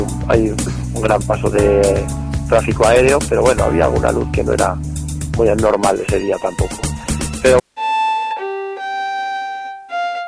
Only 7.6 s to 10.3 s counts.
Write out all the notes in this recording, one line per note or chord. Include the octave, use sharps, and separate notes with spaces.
A5
G4
G5
F5